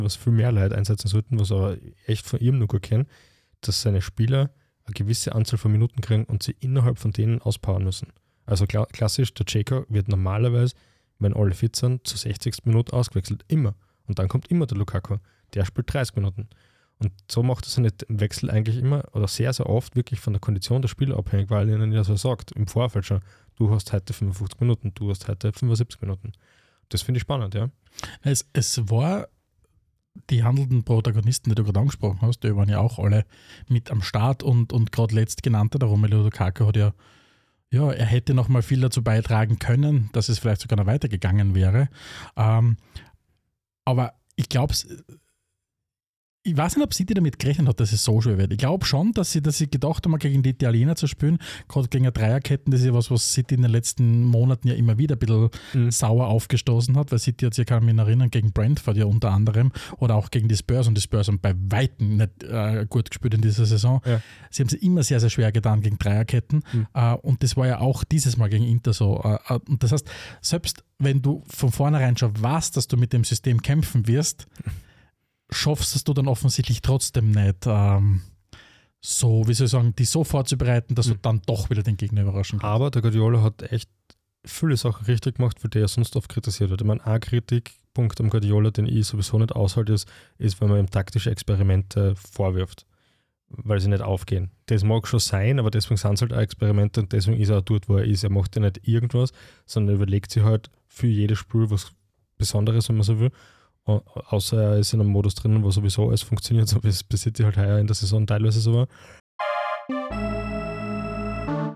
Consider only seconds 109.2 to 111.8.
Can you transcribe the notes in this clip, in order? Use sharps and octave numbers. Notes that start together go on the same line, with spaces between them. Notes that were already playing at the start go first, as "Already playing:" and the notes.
D5 D#5 F5 G#5 C6
C4 D5
A1 G#3 E5 E7
D#3 A3 D4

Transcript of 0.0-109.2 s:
was viel mehr Leute einsetzen sollten, was aber echt von ihm nur gut kennen, dass seine Spieler eine gewisse Anzahl von Minuten kriegen und sie innerhalb von denen auspowern müssen. Also kla klassisch, der Jaco wird normalerweise, wenn alle fit sind, zur 60. Minute ausgewechselt. Immer. Und dann kommt immer der Lukaku. Der spielt 30 Minuten. Und so macht er seine Wechsel eigentlich immer oder sehr, sehr oft wirklich von der Kondition der Spieler abhängig, weil er ihnen ja so sagt, im Vorfeld schon, du hast heute 55 Minuten, du hast heute 75 Minuten. Das finde ich spannend, ja. Es, es war die handelnden Protagonisten, die du gerade angesprochen hast, die waren ja auch alle mit am Start und, und gerade letztgenannter, der Romelu Lukaku hat ja, ja, er hätte noch mal viel dazu beitragen können, dass es vielleicht sogar noch weitergegangen wäre. Ähm, aber ich glaube, ich weiß nicht, ob City damit gerechnet hat, dass es so schwer wird. Ich glaube schon, dass sie, dass sie gedacht haben, gegen die Italiener zu spielen, gerade gegen eine Dreierketten, das ist ja was, was City in den letzten Monaten ja immer wieder ein bisschen mhm. sauer aufgestoßen hat, weil City hat sich, kann mich erinnern, gegen Brentford ja unter anderem oder auch gegen die Spurs und die Spurs haben bei Weitem nicht äh, gut gespielt in dieser Saison. Ja. Sie haben sie immer sehr, sehr schwer getan gegen Dreierketten mhm. äh, und das war ja auch dieses Mal gegen Inter so. Äh, äh und das heißt, selbst wenn du von vornherein schon weißt, dass du mit dem System kämpfen wirst, schaffst es du dann offensichtlich trotzdem nicht, ähm, so, wie soll ich sagen, die so vorzubereiten, dass mhm. du hm. dann doch wieder den Gegner überraschen kannst. Aber der Guardiola hat echt viele Sachen richtig gemacht, für die er sonst oft kritisiert wird. Ich meine, ein Kritikpunkt am Guardiola, den ich sowieso nicht aushalte, ist, ist, wenn man ihm taktische Experimente vorwirft, weil sie nicht aufgehen. Das mag schon sein, aber deswegen sind es halt auch Experimente und deswegen ist er auch dort, wo er ist. Er macht ja nicht irgendwas, sondern überlegt sich halt für jedes Spiel was Besonderes, wenn man so will außer er ist in einem Modus drinnen, wo sowieso alles funktioniert, so wie es bei City halt heuer in der Saison teilweise so war.